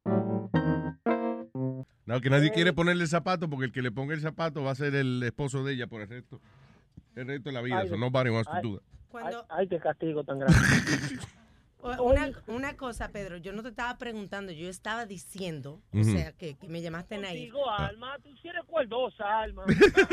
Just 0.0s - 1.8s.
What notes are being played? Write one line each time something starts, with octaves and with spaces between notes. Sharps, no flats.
A2 F#3 G3
E2 D#3 C4 A#5 G6
A#3 E4 C5
C3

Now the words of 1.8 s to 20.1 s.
No, que nadie Eh. quiere ponerle el zapato porque el que le ponga el zapato va a ser el esposo de ella por el resto, el resto de la vida. Ay, so nobody wants to do that. Ay, ay, qué castigo tan grande Una, una cosa, Pedro, yo no te estaba preguntando, yo estaba diciendo, o sea, que, que me llamaste ahí. Digo, Alma, tú sí eres cuerdosa, Alma.